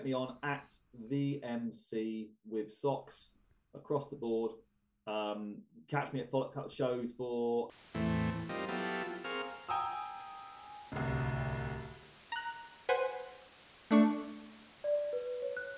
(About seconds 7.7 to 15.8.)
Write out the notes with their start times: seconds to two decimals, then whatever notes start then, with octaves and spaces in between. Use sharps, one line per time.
7.95 E2 A2 E3 A3 C4
8.49 G3 C4 D#4 F4 A#4
8.69 F#3 B3 E4 F4 G4 A4
9.24 C4 G#4 A#4 F5 C#6 F6
9.69 G5 G#5 A#5 D#6 E6
10.92 D1 C2
12.32 A#5 F#6
12.89 B4 C5 F#5 G#5
13.91 A3 D4 C#6
14.84 D5
15.13 B4
15.42 C#5
15.57 F#6